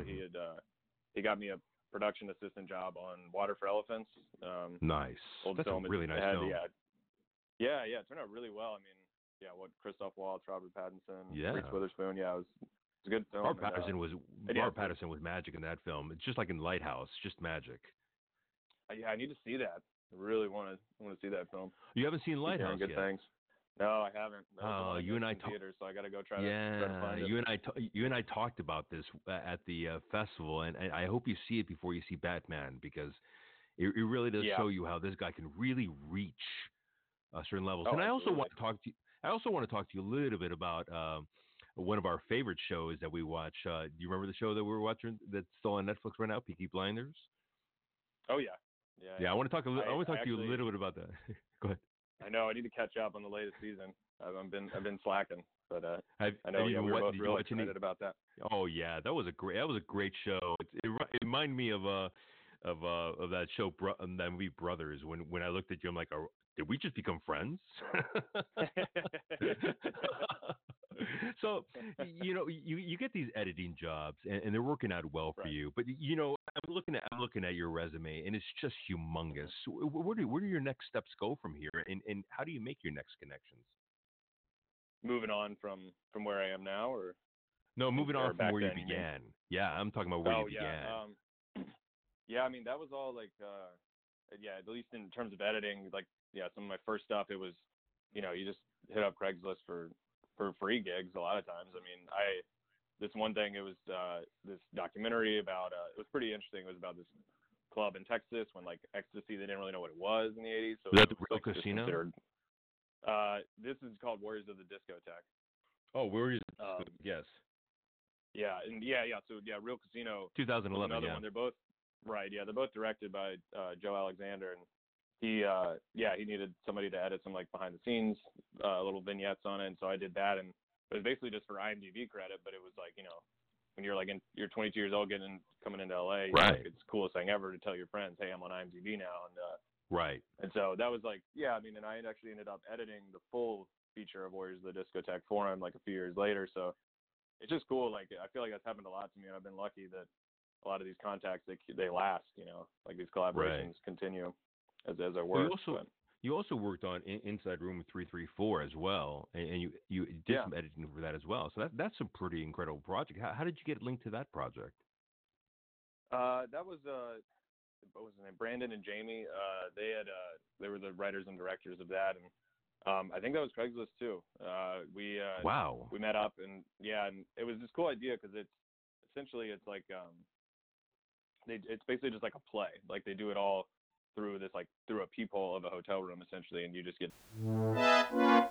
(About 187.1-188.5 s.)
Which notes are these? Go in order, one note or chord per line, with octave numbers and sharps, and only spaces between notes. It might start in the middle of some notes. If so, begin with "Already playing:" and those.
A2
B3 G#4 B4 D#5 E5 A5
A#3 C#4 F4 B4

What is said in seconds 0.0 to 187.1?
He had uh, he got me a production assistant job on Water for Elephants. Um, Nice. old That's film. a really nice had- film. Yeah, yeah, yeah. It turned out really well. I mean, yeah, what Christoph Waltz, Robert Pattinson, Yeah. Reese Witherspoon. Yeah, it was it's a good film. Robert and, uh, was and yeah, Robert Pattinson was magic in that film. It's just like in Lighthouse, just magic. Uh, yeah, I need to see that. I really want to want to see that film. You haven't seen Lighthouse hearing good yet? things. No, I haven't. That was the Oh, I you and I in talk- theaters, so I got to go try to, try to Yeah, find it. you and I ta- you and I talked about this uh, at the uh, festival, and, and I hope you see it before you see Batman because it, it really does Yeah. show you how this guy can really reach uh, certain levels. Oh, and I also absolutely. want to talk to you. I also want to talk to you a little bit about um, one of our favorite shows that we watch. Uh, do you remember the show that we were watching that's still on Netflix right now, Peaky Blinders? Oh yeah, yeah. Yeah, I want to talk a li- I, I- want to I talk to you a little bit about that. Go ahead. I know. I need to catch up on the latest season. I've I've been I've been slacking, but uh, Have, I know. Yeah, we were wa- both did you real any- excited about that. Oh yeah, that was a great that was a great show. It it, it reminded me of uh of uh of that show Bro- um, that movie Brothers. When when I looked at you, I'm like, did we just become friends? so you know you you get these editing jobs and, and they're working out well for Right. you. But you know I'm looking at I'm looking at your resume and it's just humongous. Where do where do your next steps go from here? And and how do you make your next connections? Moving on from from where I am now, or No, moving Or on from where you then, you began. Yeah, I'm talking about where oh you yeah, began. um, yeah. I mean that was all like, uh, yeah. At least in terms of editing, like yeah, some of my first stuff, it was, you know, you just hit up Craigslist for for free gigs a lot of times. I mean, I this one thing it was uh, this documentary about uh, it was pretty interesting. It was about this club in Texas when like ecstasy they didn't really know what it was in the 80s. So Was that the Real like, Casino? Uh, this is called Warriors of the Discotheque. Oh, Warriors. Um, yes. Yeah, and yeah, yeah. So yeah, Real Casino 2011, another yeah. one. They're both right. Yeah, they're both directed by uh, Joe Alexander, and he, uh, yeah, he needed somebody to edit some like behind the scenes uh, little vignettes on it, and so I did that, and it was basically just for IMDb credit, but it was like you know when you're like in, you're 22 years old getting coming into LA, Right. like, it's the coolest thing ever to tell your friends, hey, I'm on IMDb now, and uh, Right. and so that was like, yeah, I mean, and I actually ended up editing the full feature of Warriors of the Discotheque for him like a few years later. So it's just cool. Like I feel like that's happened a lot to me, and I've been lucky that a lot of these contacts they they last. You know, like these collaborations continue as as I Well, work. you also you also worked on in, Inside Room 334 as well, and, and you you did Yeah. some editing for that as well. So that that's a pretty incredible project. How, how did you get linked to that project? Uh, that was uh, what was his name? Brandon and Jamie. Uh, they had uh, they were the writers and directors of that, and um, I think that was Craigslist too. Uh, we uh, Wow. we met up and yeah, and it was this cool idea because it's essentially it's like um, they it's basically just like a play. Like they do it all through this like through a peephole of a hotel room essentially, and you just get